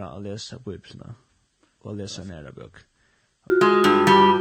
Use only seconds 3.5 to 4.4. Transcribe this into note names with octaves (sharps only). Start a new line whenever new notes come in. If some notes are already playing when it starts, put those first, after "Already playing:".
Already playing: F4 F#4
G#3
G2
G3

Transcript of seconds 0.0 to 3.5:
å lese bøyblene, og å lese nære bøk. Og